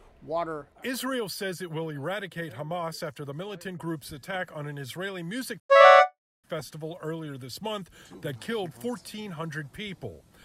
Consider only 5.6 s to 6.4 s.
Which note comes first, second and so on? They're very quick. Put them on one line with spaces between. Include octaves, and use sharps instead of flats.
C#5 E5 D5 F#5